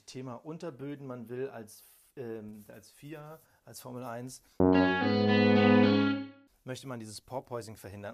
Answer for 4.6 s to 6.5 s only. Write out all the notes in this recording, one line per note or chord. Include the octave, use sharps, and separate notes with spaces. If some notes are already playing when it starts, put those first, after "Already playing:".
Already playing: F#2
C#4
G#2 B3
B3
B3
C#4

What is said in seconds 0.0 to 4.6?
Thema Unterböden. Man will als, ähm, als FIA, als Formel 1,